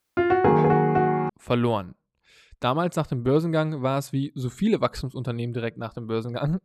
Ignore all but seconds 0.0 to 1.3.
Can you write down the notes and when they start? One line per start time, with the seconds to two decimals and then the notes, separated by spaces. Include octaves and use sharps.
0.17 F4
0.30 F#4
0.44 D#3 F#3 A#3 G#4
0.64 G#4
0.70 F#4
0.95 F#4